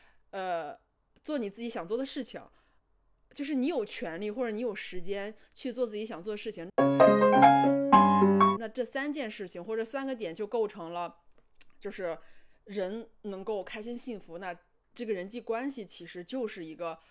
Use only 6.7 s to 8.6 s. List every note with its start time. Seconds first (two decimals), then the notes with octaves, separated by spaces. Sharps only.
6.78 C#3 C#5
7.00 C5 D#5
7.07 G#3
7.21 C5
7.33 C#3 G5
7.42 F5 G#5
7.64 C#4
7.92 G2 G#5 C6
8.21 G3
8.40 C#6